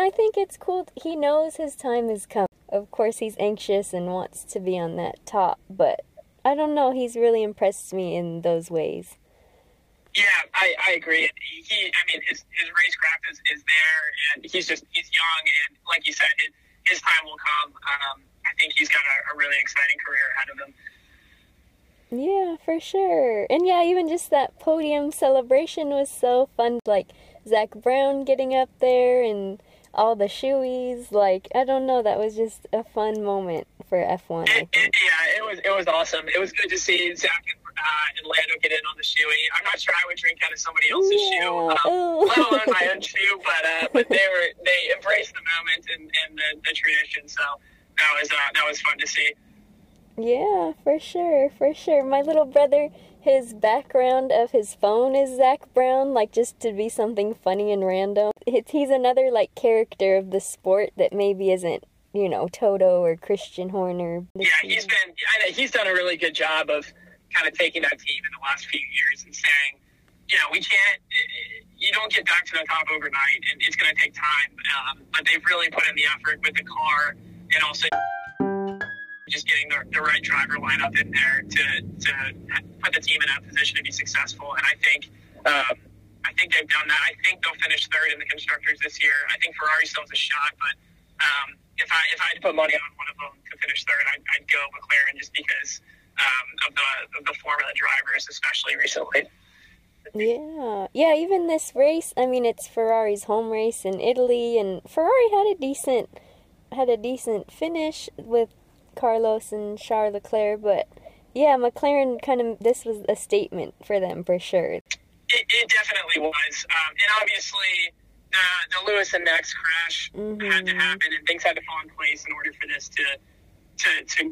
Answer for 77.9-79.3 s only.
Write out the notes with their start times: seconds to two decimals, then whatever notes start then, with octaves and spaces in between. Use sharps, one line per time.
77.92 F5 G5 G6
78.40 G3
78.81 G#6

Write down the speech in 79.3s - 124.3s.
just getting the, the right driver lineup in there to to put the team in a position to be successful. And I think. Um, I think they've done that. I think they'll finish third in the constructors this year. I think Ferrari still has a shot, but um, if I if I had to put money on one of them to finish third, I'd, I'd go McLaren just because um, of the of the form of the drivers, especially recently. Yeah, yeah. Even this race, I mean, it's Ferrari's home race in Italy, and Ferrari had a decent had a decent finish with Carlos and Charles Leclerc, but yeah, McLaren kind of this was a statement for them for sure. It, it definitely was, um, and obviously the the Lewis and Max crash Mhm. had to happen, and things had to fall in place in order for this to to, to